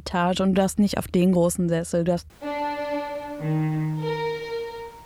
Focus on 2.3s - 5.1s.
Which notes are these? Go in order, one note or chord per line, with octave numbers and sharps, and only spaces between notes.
D4
D#3
A#4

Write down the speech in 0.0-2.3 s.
Etage und du darfst nicht auf den großen Sessel, du darfst